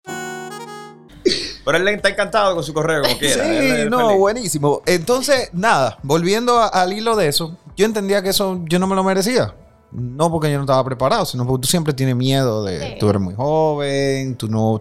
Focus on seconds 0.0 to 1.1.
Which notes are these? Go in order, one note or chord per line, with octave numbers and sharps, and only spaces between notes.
D#3 F#3 A#3 F4 F#4
G#4
A#4
G#4